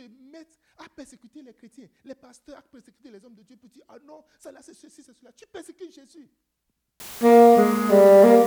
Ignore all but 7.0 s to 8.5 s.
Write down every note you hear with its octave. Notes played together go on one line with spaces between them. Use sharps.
A#3
G#3
G3
A#3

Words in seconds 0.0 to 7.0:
mettent à persécuter les chrétiens, les pasteurs à persécuter les hommes de Dieu pour dire, ah non, ça là c'est ceci, c'est cela. Tu persécutes Jésus.